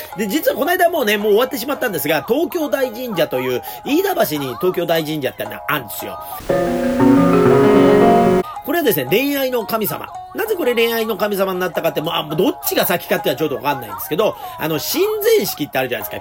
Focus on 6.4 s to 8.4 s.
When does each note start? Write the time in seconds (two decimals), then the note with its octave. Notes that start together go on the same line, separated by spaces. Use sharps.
6.49 F3 C#5
6.67 B3
6.83 B3
7.00 B2 C#4
7.17 F3
7.33 G#4
7.45 B2
7.50 C#3 G#4
7.63 G#3
7.68 C#4
7.76 F#3
7.84 G#3 C#5
8.01 A#3 F4
8.17 F3
8.26 F#3